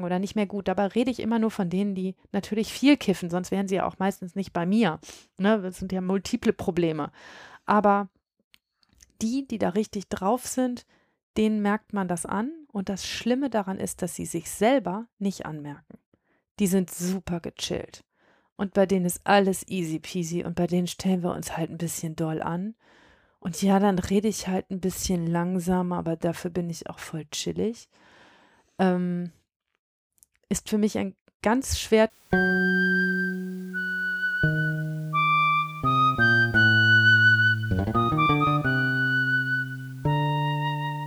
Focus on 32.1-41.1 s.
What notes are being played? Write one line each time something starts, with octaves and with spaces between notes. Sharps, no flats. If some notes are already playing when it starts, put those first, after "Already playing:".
F#3 G6
F#6
D#3
D6
C3 D#6
A#2 G6
A2 F#6
F#2
G2
A2
A#2 D#6
D#3
D6
D3
D#6
D3
C3 F#6
D3 A#5